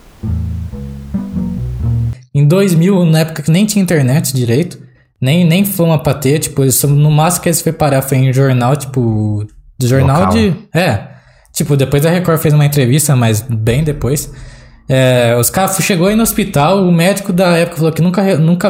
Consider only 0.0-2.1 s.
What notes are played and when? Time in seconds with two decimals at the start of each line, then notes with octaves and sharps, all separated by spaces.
0.23 E2 A2
0.73 C#2
1.14 G3 B3
1.32 E1 E3 F#3 A#3
1.57 B1
1.80 D2 A#2